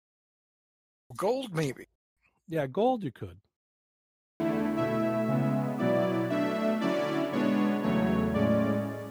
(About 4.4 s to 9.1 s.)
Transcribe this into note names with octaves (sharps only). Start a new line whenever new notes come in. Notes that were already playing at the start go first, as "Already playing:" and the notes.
Already playing: E2 D3 A3 E4
B2 A3 E4 E5
C#3 G#3 B3
B2 F#3 B3 E4 D5
B2 A3 D4 E5
D3 F#3 C#4 E4 D5
B2 G#3 B3 D4 C#5
E2 C#3 F#3 A3 C#5
A2 G#3 C#4 D5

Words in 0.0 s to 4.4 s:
Yeah. Gold, maybe. Yeah, gold you could.